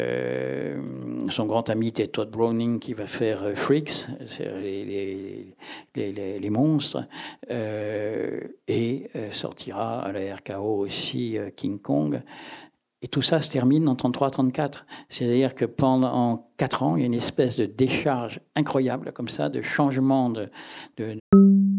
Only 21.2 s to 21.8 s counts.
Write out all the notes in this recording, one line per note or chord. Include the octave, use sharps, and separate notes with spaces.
G3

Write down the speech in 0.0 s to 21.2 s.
son grand ami était Todd Browning qui va faire Freaks, les, les, les, les monstres, euh, et euh, sortira à la RKO aussi euh, King Kong. Et tout ça se termine en 33-34. C'est-à-dire que pendant quatre ans, il y a une espèce de décharge incroyable, comme ça, de changement de,